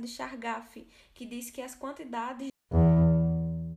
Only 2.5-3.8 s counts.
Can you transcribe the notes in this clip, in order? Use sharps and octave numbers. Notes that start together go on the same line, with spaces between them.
E2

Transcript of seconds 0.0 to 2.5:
de Chargaff, que diz que as quantidades